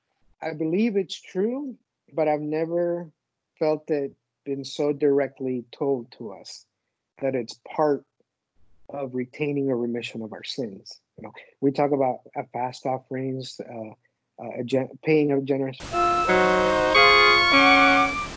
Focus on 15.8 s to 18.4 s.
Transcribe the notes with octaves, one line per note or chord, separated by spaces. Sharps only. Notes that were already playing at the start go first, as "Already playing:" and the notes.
F4 E6
F#3 D#4 F#4 C5
F4 G#4 C#6
C#4 F#5 D6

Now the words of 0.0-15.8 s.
i believe it's true but I've never felt it been so directly told to us that it's part of retaining a remission of our sins. You know, we talk about uh, fast offerings, uh, uh, a gen- paying a generous